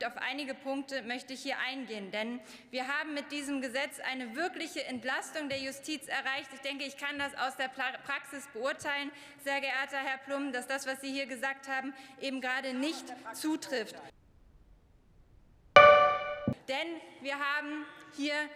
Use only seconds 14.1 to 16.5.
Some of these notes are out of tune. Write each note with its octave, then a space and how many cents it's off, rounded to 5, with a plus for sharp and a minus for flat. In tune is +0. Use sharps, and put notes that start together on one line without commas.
D5 -5 F#5 +0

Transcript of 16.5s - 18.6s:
Denn wir haben hier